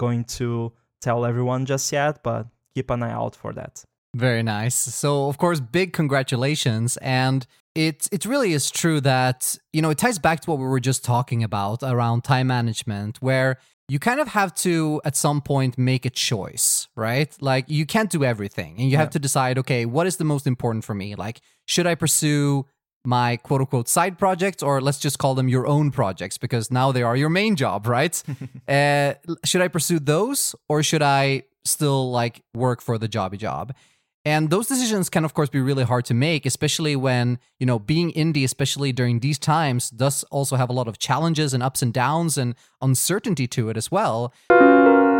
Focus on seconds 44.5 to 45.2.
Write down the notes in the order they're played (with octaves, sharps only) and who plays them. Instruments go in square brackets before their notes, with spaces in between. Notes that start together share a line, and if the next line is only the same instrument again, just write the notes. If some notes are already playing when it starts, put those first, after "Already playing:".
Already playing: [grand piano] F4 F#4 [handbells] B4
[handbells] C#4
A#4